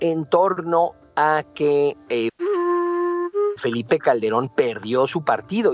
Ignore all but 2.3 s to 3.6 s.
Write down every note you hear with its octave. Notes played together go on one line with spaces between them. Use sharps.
F4
G#4
F4
G#4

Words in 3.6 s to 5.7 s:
Felipe Calderón perdió su partido